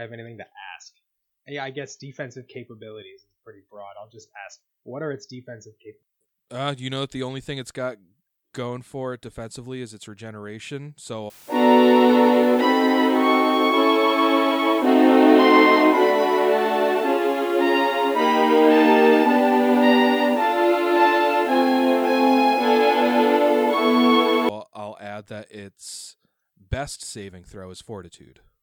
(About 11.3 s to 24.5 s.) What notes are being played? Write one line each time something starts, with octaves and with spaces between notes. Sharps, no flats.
B3 D4 F#4 A4 A#5
C4 D#4 F#4 A4 B5
C#6
C#4 E4 A4
A3 C4 D#4 F#4 A4
C6
A3 D4 F#4 B5
A5
C#4 F4 G#4
A#5
A#3 D#4 G4 B5
A5
B3 D4 G4
A#5
D4 F4 A4 A5
A5
A3 C4 F4 G#5
G#5
B3 D4 F4 A4
B3 E4 A4 C#6